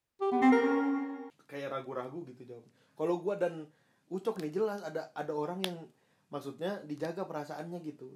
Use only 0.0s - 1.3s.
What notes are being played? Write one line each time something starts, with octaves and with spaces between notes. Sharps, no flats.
G4
B3
C4
A#4
C#4